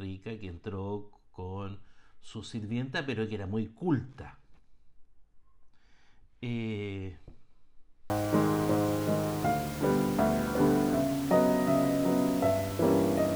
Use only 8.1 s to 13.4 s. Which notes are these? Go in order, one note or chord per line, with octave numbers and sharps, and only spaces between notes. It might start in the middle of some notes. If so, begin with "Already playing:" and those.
Already playing: G#2 G5
D#3 G#3
G#2
D#3 G#3
D2 F5
D3 G3 B3
D2 E5
D3 G3 B3
C#3 E5
F#3 B3 D#5
C#3 E5
F#3 B3
G2 E5
E3 G3 A#3 C#4
D#5